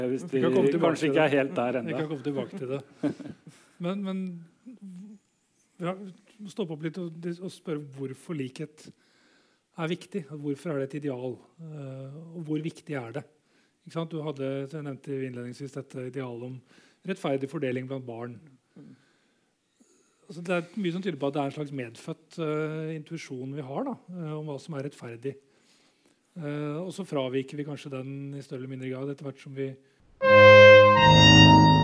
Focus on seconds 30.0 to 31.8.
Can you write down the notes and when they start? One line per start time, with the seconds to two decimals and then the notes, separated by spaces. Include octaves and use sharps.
30.23 G#2 C5
30.97 G#1 D#2 A2 A#5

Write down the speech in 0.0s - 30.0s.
det hvis de kanskje ikke er helt der ennå. Jeg kan komme tilbake til det. Men, men ja, stoppe opp litt og, og, spørre hvorfor likhet er viktig. Hvorfor er det et ideal? Uh, og hvor viktig er det? Du hadde, jeg nevnte innledningsvis dette idealet om rettferdig fordeling blant barn. Altså det er mye som tyder på at det er en slags medfødt uh, intuisjon vi har da, uh, om hva som er rettferdig. Uh, og så fraviker vi kanskje den i større eller mindre grad etter hvert som vi